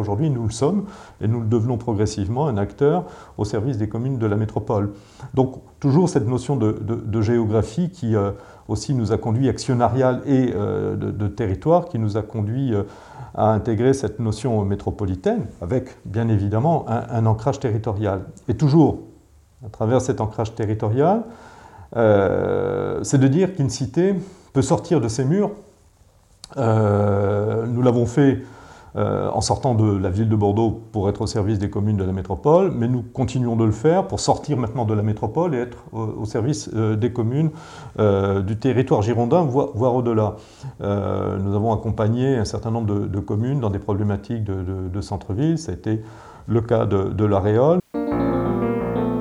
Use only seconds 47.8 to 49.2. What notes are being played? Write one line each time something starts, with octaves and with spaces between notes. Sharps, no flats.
A#3 D4
D4
A#1
C#4
A#2 C4
G3 B3
A#3
A#1
A3 B3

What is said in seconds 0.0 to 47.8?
aujourd'hui, nous le sommes, et nous le devenons progressivement, un acteur au service des communes de la métropole. Donc toujours cette notion de, géographie qui... Euh, aussi nous a conduit actionnarial et euh, de, territoire, qui nous a conduit euh, à intégrer cette notion métropolitaine, avec bien évidemment un, ancrage territorial. Et toujours, à travers cet ancrage territorial, euh, c'est de dire qu'une cité peut sortir de ses murs. nous l'avons fait euh, en sortant de la ville de Bordeaux pour être au service des communes de la métropole, mais nous continuons de le faire pour sortir maintenant de la métropole et être au, service euh, des communes euh, du territoire girondin, voire, au-delà. nous avons accompagné un certain nombre de, communes dans des problématiques de, centre-ville. Ça a été le cas de, l'Aréole.